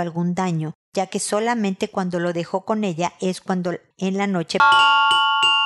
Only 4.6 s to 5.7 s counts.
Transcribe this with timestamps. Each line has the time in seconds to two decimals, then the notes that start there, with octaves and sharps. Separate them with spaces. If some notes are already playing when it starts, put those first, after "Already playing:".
Already playing: A5 C#6 F6
4.72 F#7
4.79 F7
5.11 F#7
5.43 F7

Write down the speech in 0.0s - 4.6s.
algún daño, ya que solamente cuando lo dejo con ella es cuando en la noche